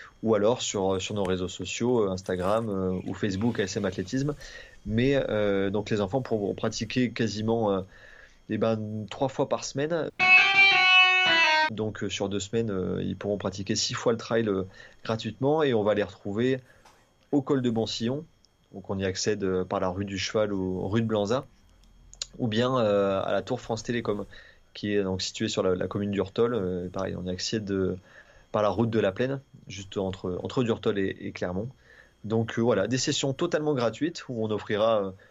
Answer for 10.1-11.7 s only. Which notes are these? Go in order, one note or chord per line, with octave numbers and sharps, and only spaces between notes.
F#4
G4
G4
F#4
E4
D#4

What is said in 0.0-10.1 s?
ou alors sur, sur nos réseaux sociaux, Instagram ou Facebook ASM Athlétisme. Mais donc les enfants pourront pratiquer quasiment eh ben, trois fois par semaine.